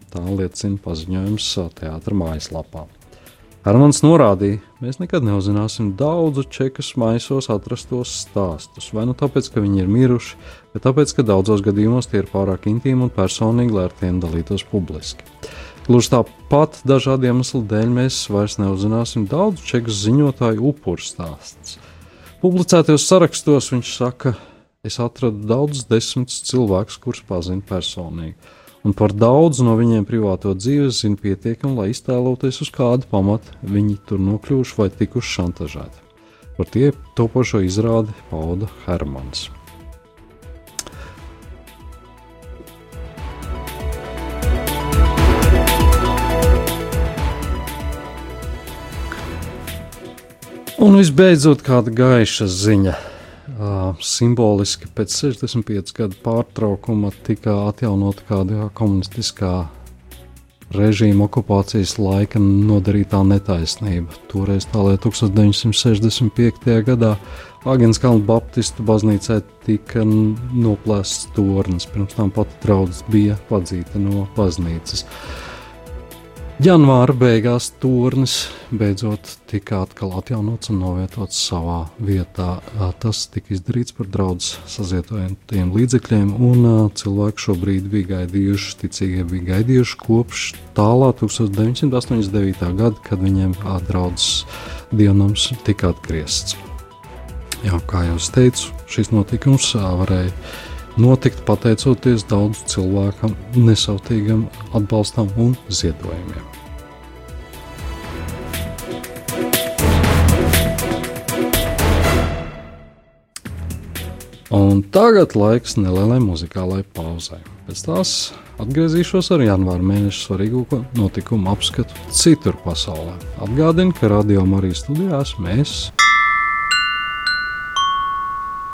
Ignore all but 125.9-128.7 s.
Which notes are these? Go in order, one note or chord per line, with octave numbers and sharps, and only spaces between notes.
D6 E6 A6 B6 C7
F#6 F7
F#6
C#6